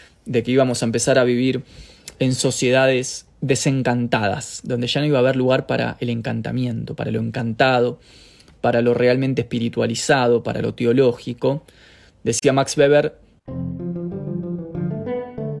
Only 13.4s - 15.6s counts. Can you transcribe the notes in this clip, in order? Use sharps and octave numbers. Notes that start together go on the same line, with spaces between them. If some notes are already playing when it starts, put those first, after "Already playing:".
F2 C3 C4
F3
F3
G2 D3 G3
F3
F3
E3
G2 D3 F3
A3
B3
D3 A3